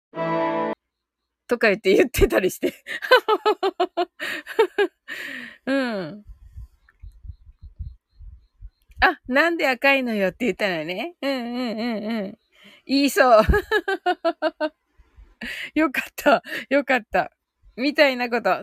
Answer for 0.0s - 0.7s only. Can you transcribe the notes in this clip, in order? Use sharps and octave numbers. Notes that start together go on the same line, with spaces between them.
E3 A3 D4 E4